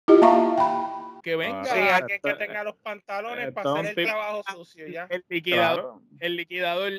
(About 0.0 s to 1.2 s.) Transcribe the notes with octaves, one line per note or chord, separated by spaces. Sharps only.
E4 F4 G4 D#5
A#3 E5 F5 A#5 C#6
G5 B5